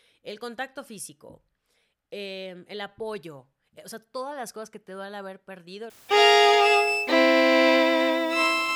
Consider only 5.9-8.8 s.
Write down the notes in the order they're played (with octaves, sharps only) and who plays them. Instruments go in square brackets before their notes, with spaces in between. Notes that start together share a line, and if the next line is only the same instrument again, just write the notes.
[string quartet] G#4 F5 [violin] A#4 A#5
[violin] E7
[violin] C4 [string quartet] E4
[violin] C6 E6